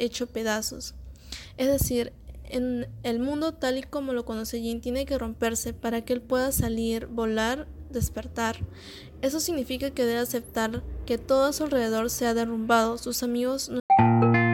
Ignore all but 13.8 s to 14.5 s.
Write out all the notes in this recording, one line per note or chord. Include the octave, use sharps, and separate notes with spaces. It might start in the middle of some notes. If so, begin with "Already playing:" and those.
G5
A#2 A5
A#4
F4